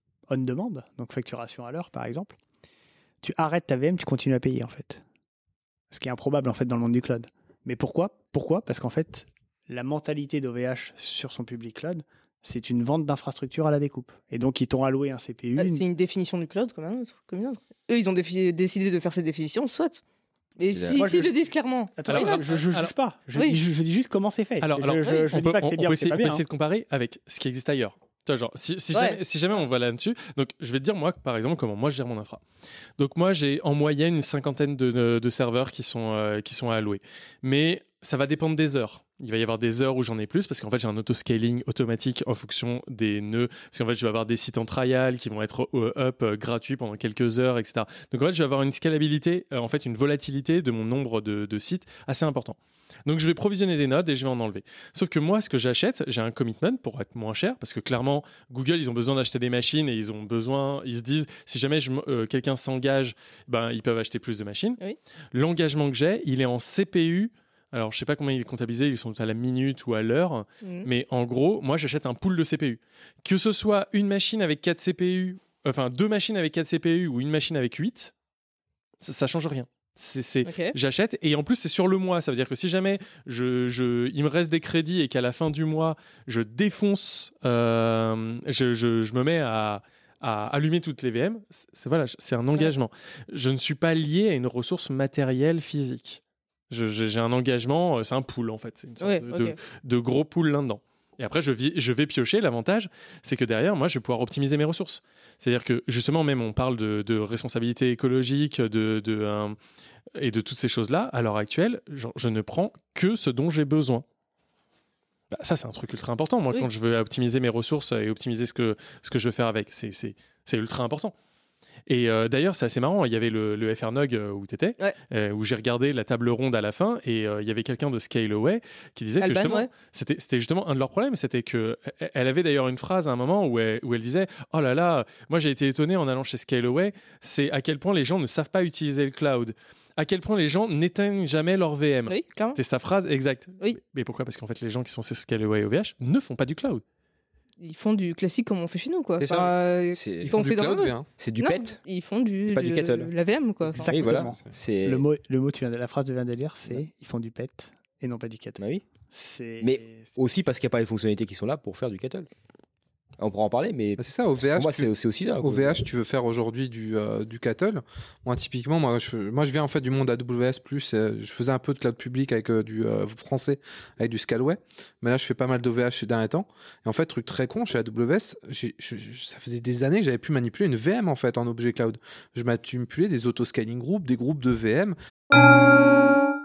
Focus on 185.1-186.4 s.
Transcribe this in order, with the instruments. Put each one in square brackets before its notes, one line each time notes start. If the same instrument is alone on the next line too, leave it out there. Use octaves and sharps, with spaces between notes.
[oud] B2 [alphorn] C#4 [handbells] D4 G#5 D7 [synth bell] F6